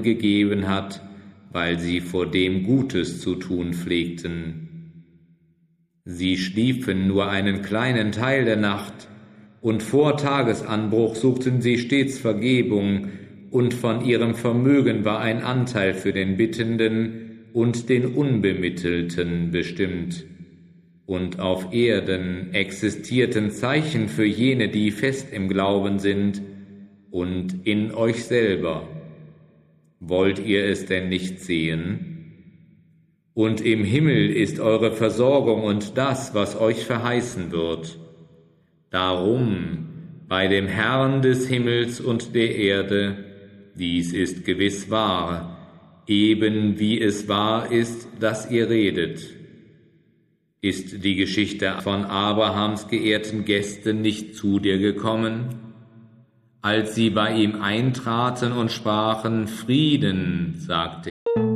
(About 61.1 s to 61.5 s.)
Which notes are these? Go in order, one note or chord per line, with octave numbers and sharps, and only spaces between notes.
A#4
A#2 A3 A4